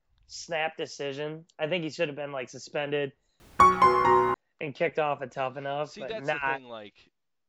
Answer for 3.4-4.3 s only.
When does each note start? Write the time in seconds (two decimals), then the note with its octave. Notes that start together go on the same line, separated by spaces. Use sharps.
3.59 B1 C#6
3.82 B2 C6
4.05 B2 A#5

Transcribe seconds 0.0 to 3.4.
snap decision. I think he should have been like suspended